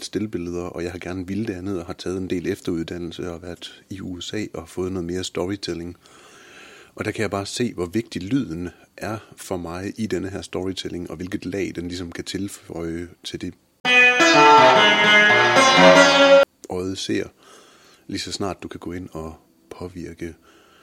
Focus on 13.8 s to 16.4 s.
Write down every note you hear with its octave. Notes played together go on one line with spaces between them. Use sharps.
B3
E4
D3
B2
G#3
G#3
A#2
C4
F2
C#4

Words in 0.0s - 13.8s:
stillbilleder, og jeg har gerne ville det andet og har taget en del efteruddannelse og været i USA og fået noget mere storytelling. Og der kan jeg bare se, hvor vigtig lyden er for mig i denne her storytelling, og hvilket lag den ligesom kan tilføje til det